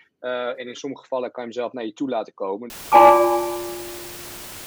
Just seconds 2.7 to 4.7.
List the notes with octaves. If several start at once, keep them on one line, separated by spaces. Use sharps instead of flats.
F4 D5 G#5 A5 D6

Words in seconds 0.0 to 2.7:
Uh, en in sommige gevallen kan je hem zelf naar je toe laten komen.